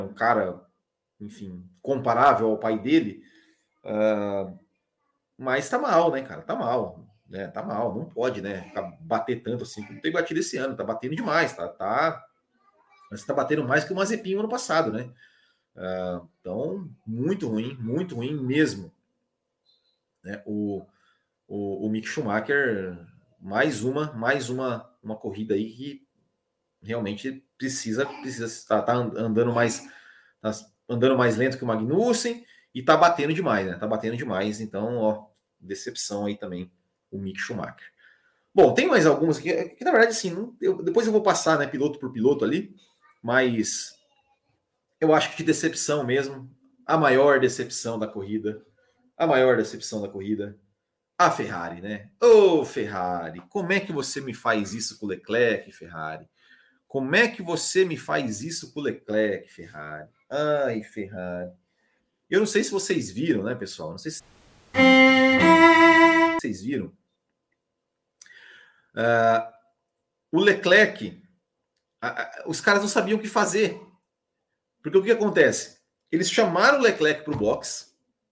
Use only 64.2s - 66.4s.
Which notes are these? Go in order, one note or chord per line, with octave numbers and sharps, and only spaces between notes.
C4
E4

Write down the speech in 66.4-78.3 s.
vocês viram. Uh, o Leclerc, os caras não sabiam o que fazer. Porque o que acontece? Eles chamaram o Leclerc para o box,